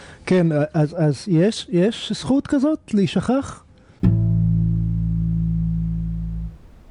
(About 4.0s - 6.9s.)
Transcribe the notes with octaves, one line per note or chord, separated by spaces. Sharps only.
A1 E3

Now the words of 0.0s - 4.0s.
כן, אז, אז יש, יש זכות כזאת להישכח?